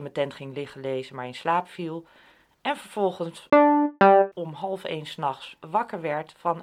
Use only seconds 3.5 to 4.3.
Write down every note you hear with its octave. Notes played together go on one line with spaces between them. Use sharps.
D4
G3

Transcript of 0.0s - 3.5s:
mijn tent ging liggen lezen, maar in slaap viel. En vervolgens